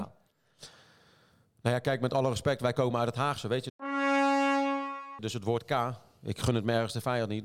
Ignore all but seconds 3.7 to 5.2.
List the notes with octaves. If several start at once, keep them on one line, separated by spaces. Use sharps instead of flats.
C#4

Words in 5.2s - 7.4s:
Dus het woord K, ik gun het me ergens de vijand niet.